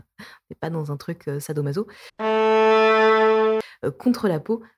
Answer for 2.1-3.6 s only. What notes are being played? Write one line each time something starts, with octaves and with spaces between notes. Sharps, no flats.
A3